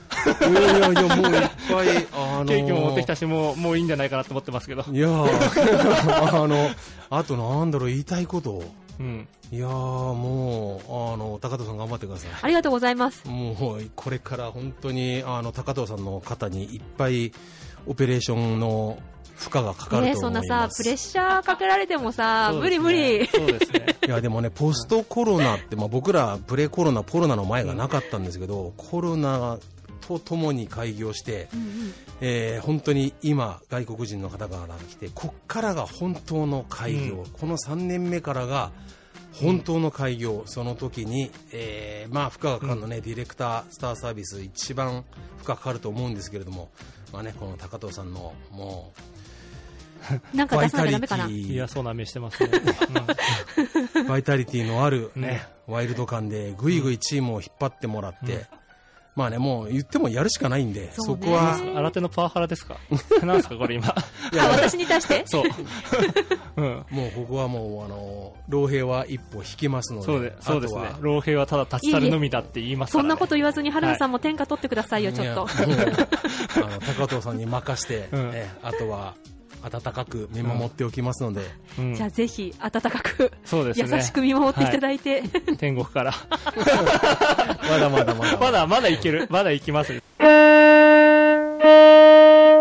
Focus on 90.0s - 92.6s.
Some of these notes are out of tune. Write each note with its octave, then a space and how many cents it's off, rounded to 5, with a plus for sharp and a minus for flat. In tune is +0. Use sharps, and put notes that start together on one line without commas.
D#4 -45
D#4 -15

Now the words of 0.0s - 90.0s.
いやいやいや、もういっぱい、あのーケーキも持ってきたし、もう、もういいんじゃないかなと思ってますけど。いやー あの、あとなんだろう、言いたいこと。うん。いやーもう、あの、高藤さん頑張ってください。ありがとうございます。もう、これから本当に、あの、高藤さんの方にいっぱい、オペレーションの負荷がかかるねとそんな思います。さ、プレッシャーかけられてもさ、無理そうですね無理。そうですね。いや、でもね、ポストコロナって、まあ僕ら、プレコロナ、コロナの前がなかったんですけど、コロナとともに開業して、えー本当に今、外国人の方が来て、こっからが本当の開業、うん。この3年目からが、本当の開業、その時に、えーまあ、負荷がかかるのね、ディレクター、スターサービス、一番負荷かかると思うんですけれども、まあね、この高藤さんの、もなんう、バイか出さなきゃダメかな。タリティ嫌そうな目してますね。バイタリティのあるね、オワイルド感でぐいぐいチームを引っ張ってもらって、まあね、もう言ってもやるしかないんで、そねそうこは、新手のパワハラですか？なんですかこれ今。あ、私に対して？そう。うん。もうここはもう、あの、老兵は一歩引きますので、そうで、そうですねあとは。老兵はただ立ち去るのみだって言いますから、ね。そんなこと言わずに、春菜さんも天下取ってくださいよ、ちょっと。あの、高藤さんに任して、うんえあとは、温かく見守っておきますので、うんじゃあぜひ、温かく、そうですね優しく見守っていただいて、天国から。まだまだまだ。まだ、まだいける。まだいきますね。